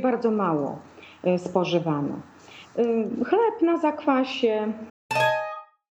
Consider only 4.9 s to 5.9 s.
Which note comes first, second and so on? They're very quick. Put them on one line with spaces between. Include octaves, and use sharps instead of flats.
A5 D#5 G#5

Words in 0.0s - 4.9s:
bardzo mało y, spożywano. Y, chleb na zakwasie